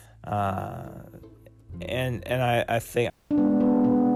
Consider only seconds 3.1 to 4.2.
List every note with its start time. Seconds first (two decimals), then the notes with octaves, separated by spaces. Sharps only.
3.31 D4
3.38 G#3 B3
3.60 B3
3.84 B2 B3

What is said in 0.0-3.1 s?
Uh, and and I, I think